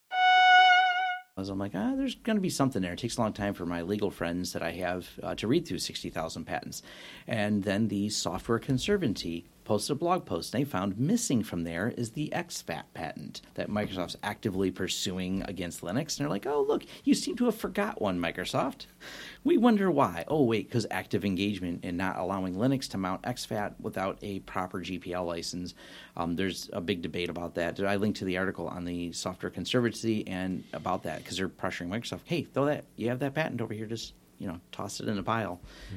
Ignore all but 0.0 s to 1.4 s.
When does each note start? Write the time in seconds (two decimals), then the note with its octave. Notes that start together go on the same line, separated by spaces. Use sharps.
0.14 F#5